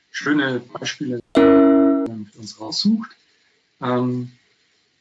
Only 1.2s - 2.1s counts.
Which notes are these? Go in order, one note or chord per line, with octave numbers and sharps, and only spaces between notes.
C#4 E4 A#4 E5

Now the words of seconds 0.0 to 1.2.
schöne Beispiele